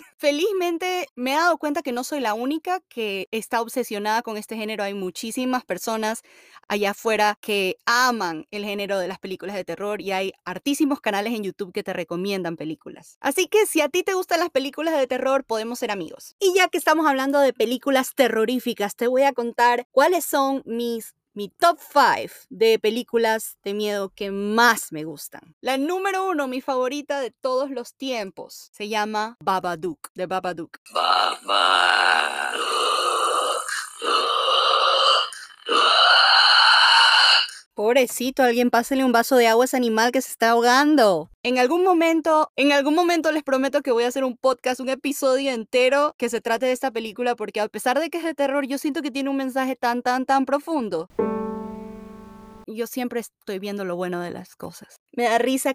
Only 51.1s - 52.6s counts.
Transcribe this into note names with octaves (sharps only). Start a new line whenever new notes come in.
G3 A3